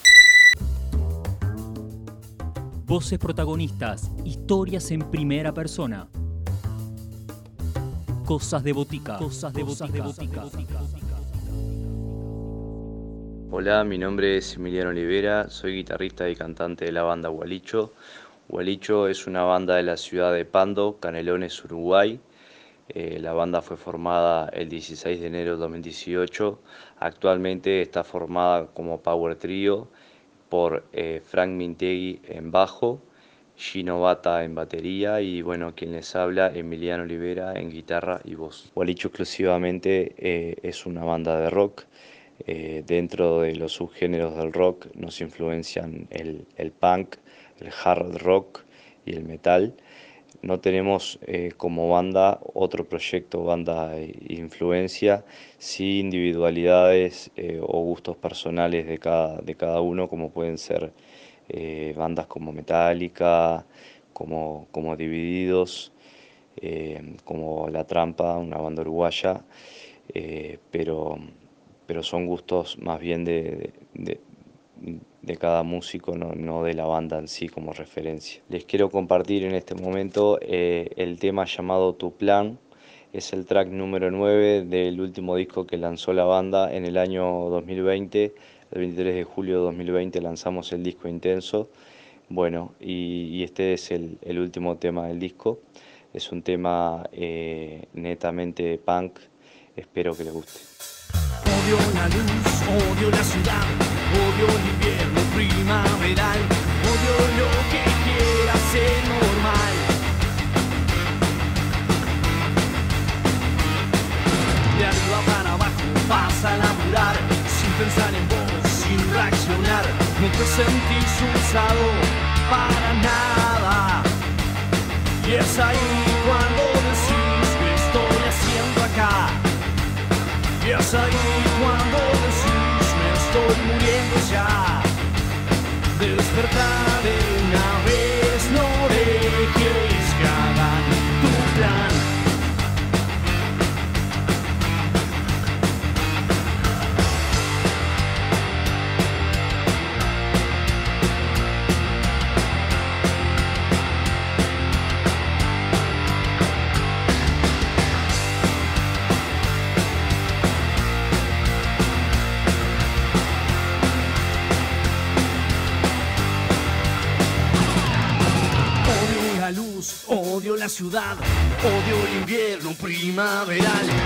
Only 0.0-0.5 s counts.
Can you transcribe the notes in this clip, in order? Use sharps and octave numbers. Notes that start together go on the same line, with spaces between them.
B6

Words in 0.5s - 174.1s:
Voces protagonistas, historias en primera persona. Cosas de botica. Cosas de botica. Hola, mi nombre es Emiliano Olivera, soy guitarrista y cantante de la banda Gualicho. Gualicho es una banda de la ciudad de Pando, Canelones, Uruguay. Eh, la banda fue formada el 16 de enero de 2018. Actualmente está formada como Power Trio por eh, Frank Mintegui en bajo, Gino Bata en batería y bueno, quien les habla, Emiliano Olivera en guitarra y voz. Gualicho exclusivamente eh, es una banda de rock. Eh, dentro de los subgéneros del rock nos influencian el, punk, el hard rock y el metal. No tenemos eh, como banda otro proyecto, banda influencia, sí individualidades o gustos personales de cada, de cada uno, como pueden ser bandas como Metallica, como, como Divididos, como La Trampa, una banda uruguaya, pero, pero son gustos más bien de, de, cada músico, no, no, de la banda en sí como referencia. Les quiero compartir en este momento el tema llamado Tu Plan, es el track número 9 del último disco que lanzó la banda en el año 2020 el 23 de julio de 2020 lanzamos el disco Intenso. Bueno, y, este es el, último tema del disco. Es un tema eh, netamente punk. Espero que les guste. Odio la luz, odio la ciudad, odio el invierno primaveral, odio lo que quiera ser normal. De arriba para abajo pasa a laburar sin pensar en vos reaccionar, no te sentís usado para nada. Y es ahí Y es ahí cuando decís me estoy muriendo ya. Despertar odio el invierno primaveral,